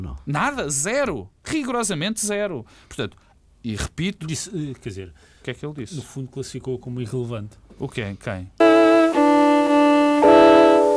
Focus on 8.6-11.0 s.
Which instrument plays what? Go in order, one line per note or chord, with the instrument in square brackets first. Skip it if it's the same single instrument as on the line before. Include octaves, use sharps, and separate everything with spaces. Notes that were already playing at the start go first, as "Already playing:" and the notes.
Already playing: [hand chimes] D4 A4 C#5 G#5 [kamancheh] E4
[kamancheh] D4 [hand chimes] E4 B4 D5 A5
[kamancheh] D4
[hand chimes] D4 G#4 B4 D5 A5 [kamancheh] E4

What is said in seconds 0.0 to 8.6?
Não, Nada, zero. Rigorosamente zero. Portanto, e repito. Disse, eh, quer dizer, o que é que ele disse? No fundo, classificou como irrelevante. O quê? Quem?